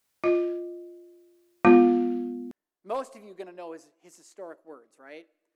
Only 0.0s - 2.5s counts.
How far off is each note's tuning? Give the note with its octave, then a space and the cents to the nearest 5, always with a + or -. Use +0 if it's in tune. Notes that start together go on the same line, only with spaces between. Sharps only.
F4 +0 D#5 +0
G#3 +0 B3 +0 F4 +0